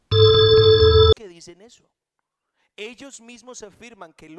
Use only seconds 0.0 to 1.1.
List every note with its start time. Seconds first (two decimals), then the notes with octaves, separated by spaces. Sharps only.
0.12 G#2 A4
0.34 G#2
0.57 G#2
0.80 E2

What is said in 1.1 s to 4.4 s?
que dicen eso. Ellos mismos afirman que el